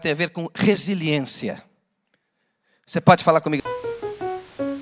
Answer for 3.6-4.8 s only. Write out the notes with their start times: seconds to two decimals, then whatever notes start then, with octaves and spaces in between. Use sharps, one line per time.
3.65 B4
3.84 A#4
4.02 G#4
4.21 F#4
4.59 C#4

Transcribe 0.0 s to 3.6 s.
tem a ver com resiliência. Você pode falar comigo